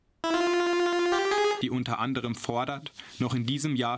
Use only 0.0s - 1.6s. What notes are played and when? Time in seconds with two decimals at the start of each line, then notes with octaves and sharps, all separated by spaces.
0.24 E4
0.34 F4
1.12 G4
1.31 G#4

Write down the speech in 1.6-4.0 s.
die unter anderem fordert, noch in diesem Jahr